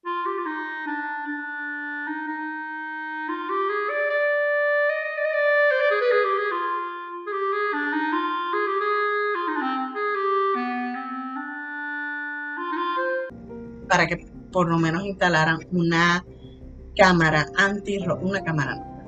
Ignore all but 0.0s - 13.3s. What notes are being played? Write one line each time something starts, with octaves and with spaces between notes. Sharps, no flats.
F4
G4
F4
D#4
D4
D4
D#4
D#4
F4
G4
G#4
D5
D5
D#5
D#5
D5
D#5
D5
C5
D5
G#4
B4
G#4
G4
G#4
F4
G#4
G4
G#4
D4
D#4
F4
G#4
G4
G#4
F4
D#4
D4
C4
G#4
G4
B3
C4
D4
F4
D#4
F4
C5